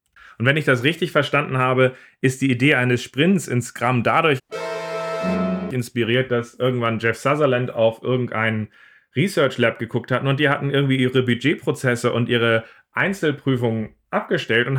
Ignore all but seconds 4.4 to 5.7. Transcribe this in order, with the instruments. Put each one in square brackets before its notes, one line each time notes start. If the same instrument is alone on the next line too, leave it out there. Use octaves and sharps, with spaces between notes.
[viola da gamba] E3 [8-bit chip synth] A4 A#4 C5 [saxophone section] E5
[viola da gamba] F2 G#3 [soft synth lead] F#3